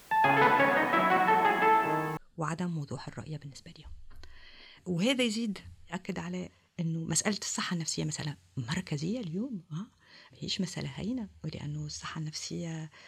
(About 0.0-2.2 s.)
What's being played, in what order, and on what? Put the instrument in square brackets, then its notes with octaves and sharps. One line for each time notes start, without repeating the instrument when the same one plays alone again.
[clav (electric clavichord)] A5
C#3 G#4 G#5
A4
B3 B4
D#4
C#4 C#5
B3
D#4 D#5
F#3 E4 E5
F#4 F#5
F#3
A4 A5
E4
G#4 G#5
E4 A4 A5
D#3